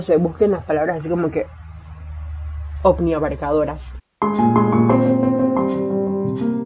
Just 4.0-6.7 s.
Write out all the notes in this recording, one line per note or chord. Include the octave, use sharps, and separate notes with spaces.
G#3 C6
A#2 G#5
G#3 C6
A#2 C#6
C4 C6
C4
C4
C4
G3 C6
G3
G3
G3
C3
A#3